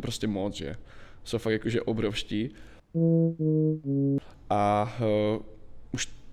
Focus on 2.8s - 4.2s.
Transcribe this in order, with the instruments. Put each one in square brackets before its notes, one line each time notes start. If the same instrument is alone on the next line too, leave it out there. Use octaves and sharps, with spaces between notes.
[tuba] E3
D#3
C#3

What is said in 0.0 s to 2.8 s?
prostě moc, že jsou fakt jakože obrovští